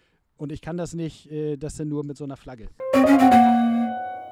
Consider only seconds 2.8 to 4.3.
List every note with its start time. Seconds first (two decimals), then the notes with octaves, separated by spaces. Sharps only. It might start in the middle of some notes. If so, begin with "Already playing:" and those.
Already playing: C5
2.93 C4 C#5
3.04 C#4 D#5
3.13 F5
3.19 C4 F#5
3.32 A#3 F#5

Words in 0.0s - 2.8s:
Und ich kann das nicht, äh, das denn nur mit so einer Flagge.